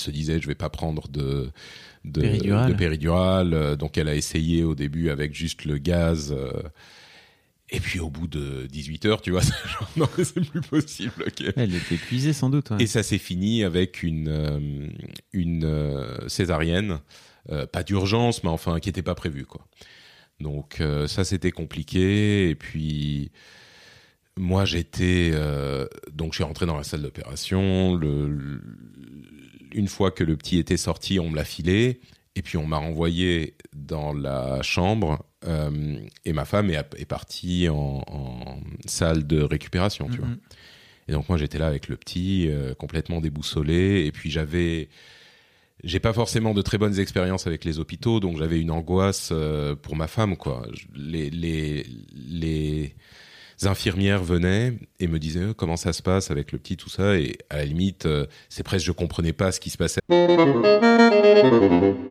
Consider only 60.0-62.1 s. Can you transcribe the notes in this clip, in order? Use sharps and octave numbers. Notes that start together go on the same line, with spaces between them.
F3
F3
E3
C#3
A#2
G#3
A#3
A#3
G#3
G#3
G#3
C3
A#2
G2
F2
G2